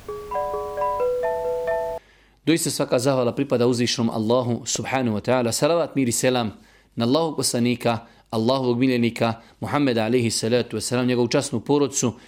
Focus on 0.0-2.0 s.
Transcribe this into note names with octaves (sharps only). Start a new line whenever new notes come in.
G#4
D5 F#5 B5
G#4
D5 F#5 B5
B4
E5 A5
B4
E5 A5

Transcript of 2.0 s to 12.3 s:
Doista svaka zahvala pripada uzvišnom Allahu subhanahu wa ta'ala. Salavat mir i selam na Allahovog miljenika, Muhammeda alaihi salatu wasalam, njegovu časnu porodcu,